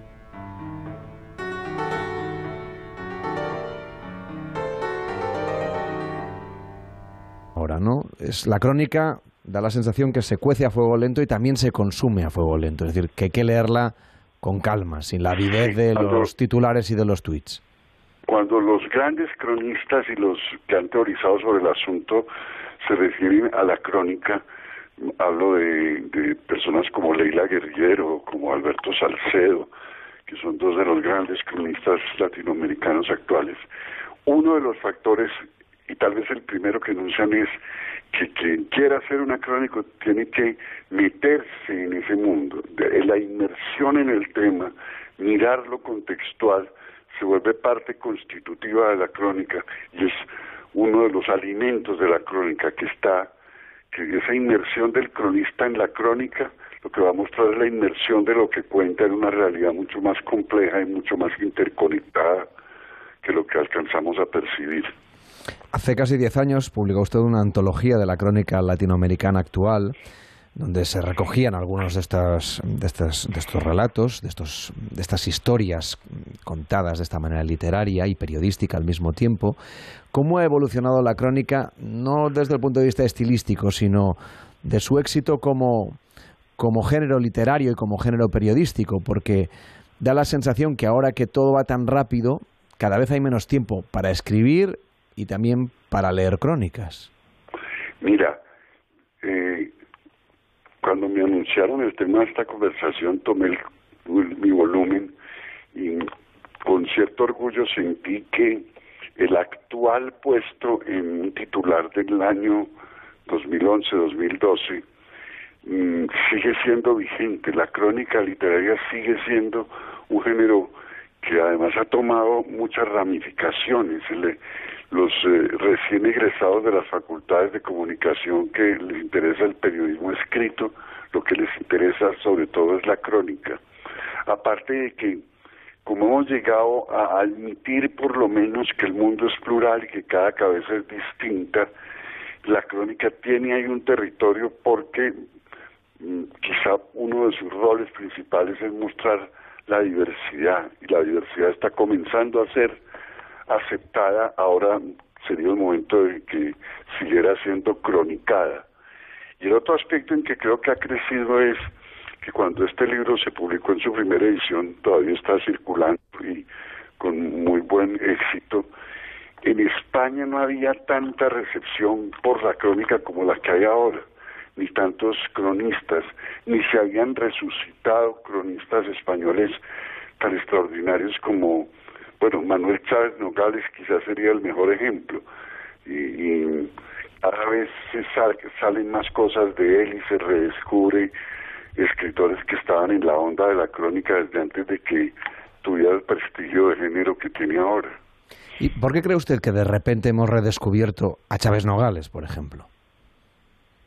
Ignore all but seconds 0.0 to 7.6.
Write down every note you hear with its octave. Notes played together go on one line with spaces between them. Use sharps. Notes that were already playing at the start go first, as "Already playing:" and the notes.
Already playing: A2
G2
D#3
A2
F#2 F#4
F#4
D#3 G4
F#4 A4
G2 F#4 A4
D#3
A2
F#2 F#4
G4
D#3 F#4 A4
A#4 D5
A2
F#2
D#3
A2 A4 C5
F#4 A4
G2 G4 A#4
A4 C5
D#3 A#4 D5
C5 D#5
F#2 D#5 G5
F#4 A4
D#3 F#4
G4
G2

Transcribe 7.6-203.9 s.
hora, ¿no? Es la crónica da la sensación que se cuece a fuego lento y también se consume a fuego lento, es decir, que hay que leerla con calma, sin la avidez de los titulares y de los tweets. Cuando los grandes cronistas y los que han teorizado sobre el asunto se refieren a la crónica, hablo de, personas como Leila Guerriero, como Alberto Salcedo, que son dos de los grandes cronistas latinoamericanos actuales. Uno de los factores, y tal vez el primero que anuncian es que quien quiera hacer una crónica tiene que meterse en ese mundo, de, la inmersión en el tema, mirarlo contextual, se vuelve parte constitutiva de la crónica y es uno de los alimentos de la crónica que está, que esa inmersión del cronista en la crónica lo que va a mostrar es la inmersión de lo que cuenta en una realidad mucho más compleja y mucho más interconectada que lo que alcanzamos a percibir. Hace casi diez años publicó usted una antología de la crónica latinoamericana actual donde se recogían algunos de, estas, de, de estos relatos, de, estos, de estas historias contadas de esta manera literaria y periodística al mismo tiempo. ¿Cómo ha evolucionado la crónica, no desde el punto de vista estilístico, sino de su éxito como, como género literario y como género periodístico? Porque da la sensación que ahora que todo va tan rápido, cada vez hay menos tiempo para escribir y también para leer crónicas. Mira, eh, cuando me anunciaron el tema de esta conversación, tomé mi volumen y con cierto orgullo sentí que el actual puesto en titular del año 2011-2012 mm, sigue siendo vigente. La crónica literaria sigue siendo un género que además ha tomado muchas ramificaciones. los eh, recién egresados de las facultades de comunicación que les interesa el periodismo escrito, lo que les interesa sobre todo es la crónica. Aparte de que, como hemos llegado a admitir por lo menos que el mundo es plural y que cada cabeza es distinta, la crónica tiene ahí un territorio porque mm, quizá uno de sus roles principales es mostrar la diversidad y la diversidad está comenzando a ser aceptada, ahora sería el momento de que siguiera siendo cronicada. Y el otro aspecto en que creo que ha crecido es que cuando este libro se publicó en su primera edición, todavía está circulando y con muy buen éxito, en España no había tanta recepción por la crónica como la que hay ahora, ni tantos cronistas, ni se habían resucitado cronistas españoles tan extraordinarios como, bueno, Manuel Chávez Nogales quizás sería el mejor ejemplo. Y, cada vez se salen más cosas de él y se redescubre escritores que estaban en la onda de la crónica desde antes de que tuviera el prestigio de género que tiene ahora. ¿Y por qué cree usted que de repente hemos redescubierto a Chávez Nogales, por ejemplo?